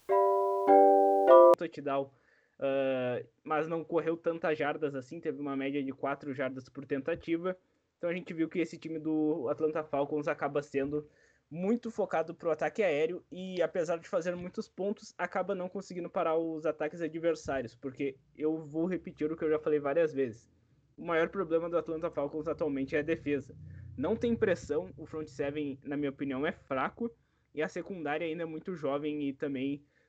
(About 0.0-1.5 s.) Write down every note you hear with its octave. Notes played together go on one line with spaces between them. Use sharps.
G4 D5 F5 B5
D4 G4 B4 D5 G5
F4 C5 E5 B5 D6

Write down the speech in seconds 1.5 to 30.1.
touchdown, uh, mas não correu tantas jardas assim, teve uma média de 4 jardas por tentativa. Então a gente viu que esse time do Atlanta Falcons acaba sendo muito focado para o ataque aéreo e, apesar de fazer muitos pontos, acaba não conseguindo parar os ataques adversários, porque eu vou repetir o que eu já falei várias vezes o maior problema do Atlanta Falcons atualmente é a defesa. Não tem pressão, o front seven, na minha opinião, é fraco, e a secundária ainda é muito jovem e também